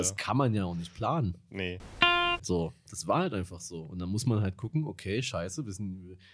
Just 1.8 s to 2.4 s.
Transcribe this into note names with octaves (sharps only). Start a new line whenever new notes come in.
F4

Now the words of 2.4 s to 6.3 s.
So, das war halt einfach so. Und dann muss man halt gucken, okay, scheiße, wir, sind,